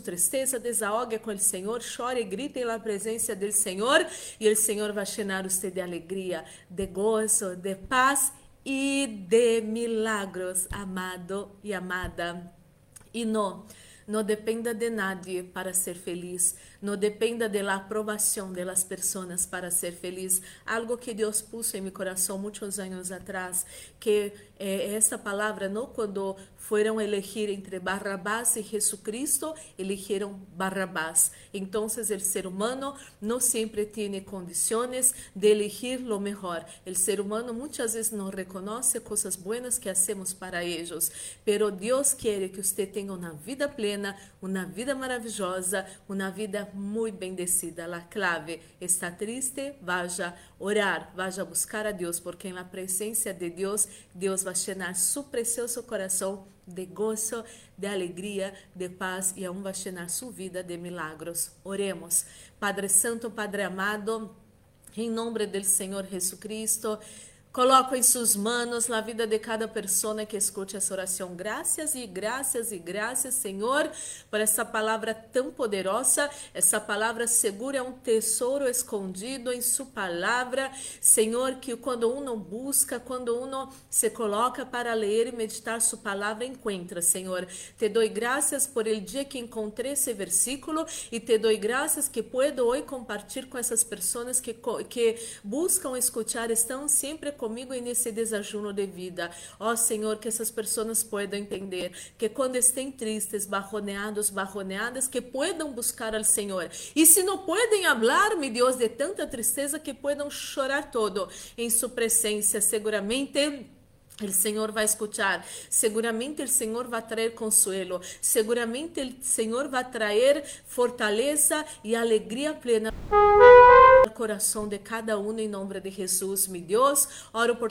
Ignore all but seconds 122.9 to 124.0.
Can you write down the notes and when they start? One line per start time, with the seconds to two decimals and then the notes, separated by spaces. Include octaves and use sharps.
123.12 G#4
123.39 B4
123.69 C5